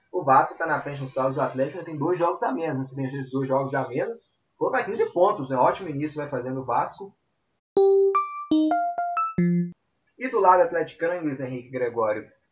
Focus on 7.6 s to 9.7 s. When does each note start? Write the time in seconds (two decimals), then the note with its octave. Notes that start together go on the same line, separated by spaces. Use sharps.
7.77 G4
8.15 D6
8.51 D#4
8.71 F5
8.98 F5
9.17 E6
9.38 F3